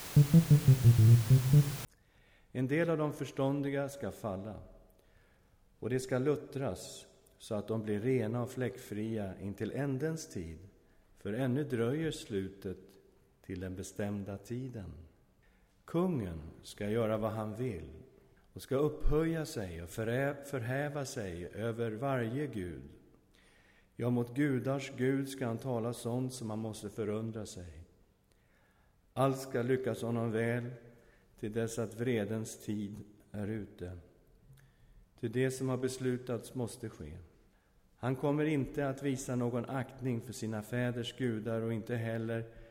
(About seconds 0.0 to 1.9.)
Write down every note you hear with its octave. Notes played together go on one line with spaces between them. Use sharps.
D3
E3
D3
C3
A#2
A2
A#2
C3
D3